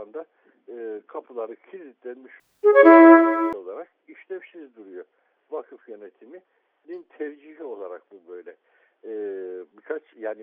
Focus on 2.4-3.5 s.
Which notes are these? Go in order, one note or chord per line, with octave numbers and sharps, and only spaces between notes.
G#4
C#5
E4